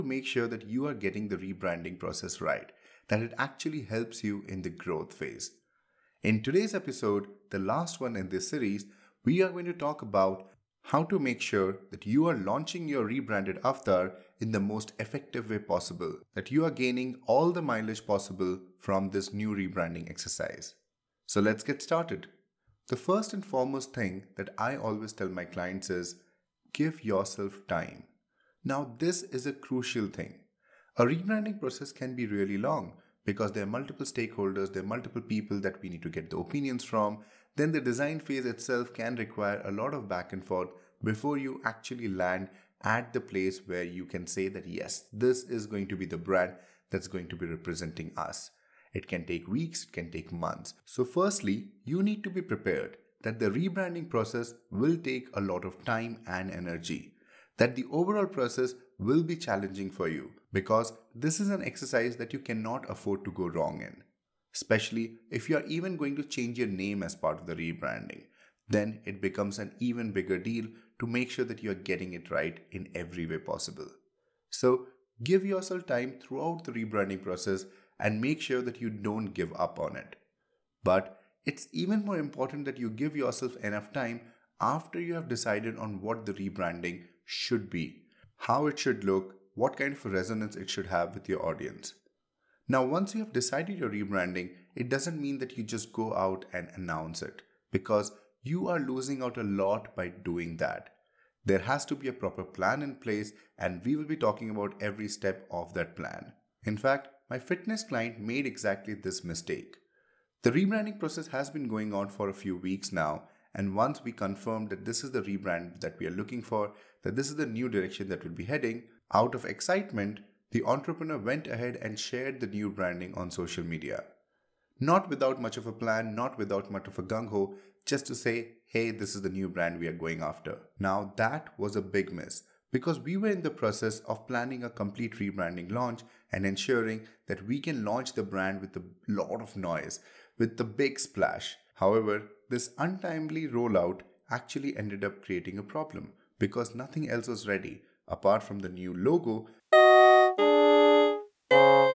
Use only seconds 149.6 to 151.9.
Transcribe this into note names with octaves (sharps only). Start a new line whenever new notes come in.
F#4 D#5
D4 G#4
C#3 C5